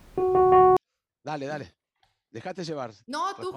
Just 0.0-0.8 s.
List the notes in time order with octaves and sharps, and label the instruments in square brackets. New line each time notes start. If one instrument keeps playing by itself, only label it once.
[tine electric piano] F#4
F#4
F#4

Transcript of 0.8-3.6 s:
Dale, dale. Dejate llevar. No, tú, Responde.